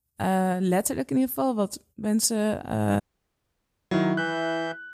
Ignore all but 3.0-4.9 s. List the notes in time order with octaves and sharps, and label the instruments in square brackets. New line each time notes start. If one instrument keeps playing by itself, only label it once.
[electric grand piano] D#3 F#3 [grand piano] E4
[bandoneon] E3 E5 G6 [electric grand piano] F#6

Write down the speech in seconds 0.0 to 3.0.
letterlijk in ieder geval. Wat mensen,